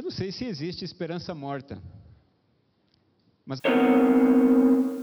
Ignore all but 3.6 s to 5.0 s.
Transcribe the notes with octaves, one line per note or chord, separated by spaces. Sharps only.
B3 C4 D#4 A#4 C5 C#5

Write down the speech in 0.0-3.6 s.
não sei se existe esperança morta, mas